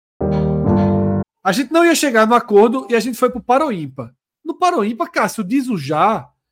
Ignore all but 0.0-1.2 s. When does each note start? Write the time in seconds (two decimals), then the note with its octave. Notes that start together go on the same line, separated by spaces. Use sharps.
0.21 D#2 D#3 G3
0.64 G1 G2 D3